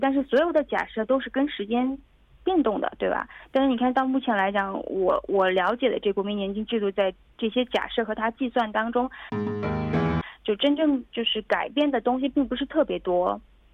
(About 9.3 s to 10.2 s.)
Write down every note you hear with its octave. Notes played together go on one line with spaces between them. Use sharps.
G#2
G#2
D#2 D#3
E2 E3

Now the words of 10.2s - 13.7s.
就真正就是改变的东西并不是特别多，